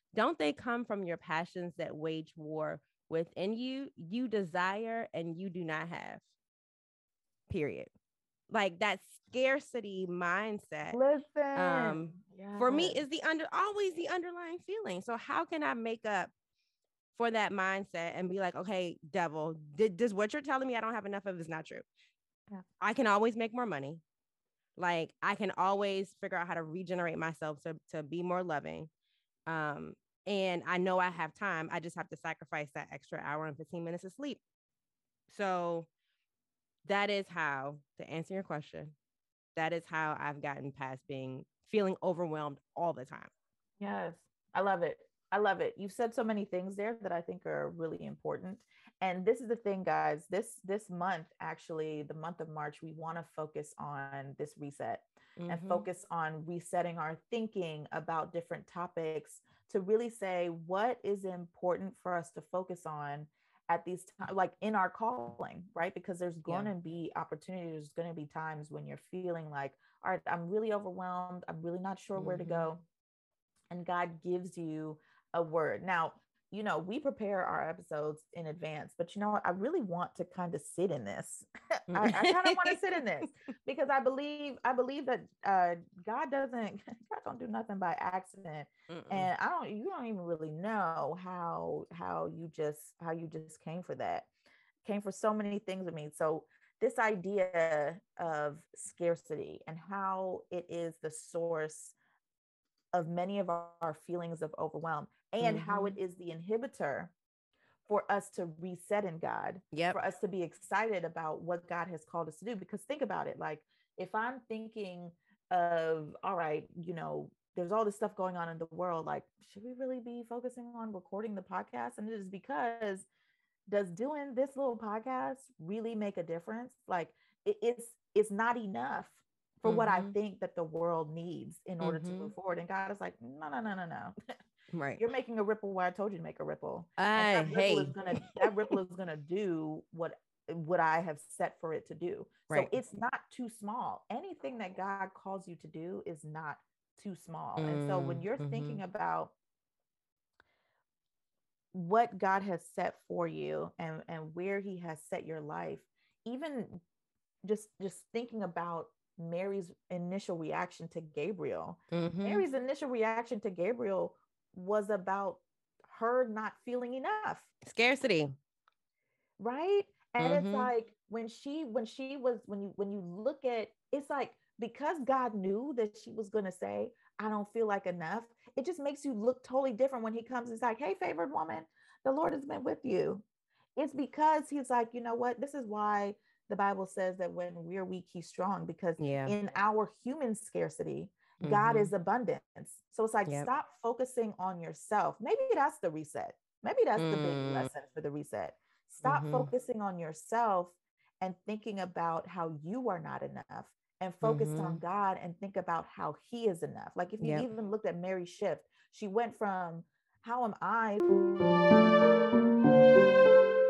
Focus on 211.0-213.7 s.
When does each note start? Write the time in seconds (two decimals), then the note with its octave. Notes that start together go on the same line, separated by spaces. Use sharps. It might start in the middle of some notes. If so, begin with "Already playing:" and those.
Already playing: F4
211.09 G3
211.39 F3 D5
211.71 A3
212.02 A#4
212.33 A#3
212.63 D3 C5
212.95 G3
213.25 A4